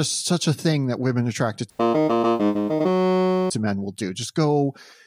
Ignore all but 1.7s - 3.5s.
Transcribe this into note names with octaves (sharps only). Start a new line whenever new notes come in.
A#2
D#3
A#2
A#2
G#2
G#2
D#3
D#3
F#3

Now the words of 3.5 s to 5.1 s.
to men will do. Just go